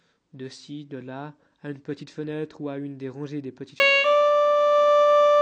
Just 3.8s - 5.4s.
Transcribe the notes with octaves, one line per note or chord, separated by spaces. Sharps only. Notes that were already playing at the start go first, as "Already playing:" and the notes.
Already playing: C#5
D5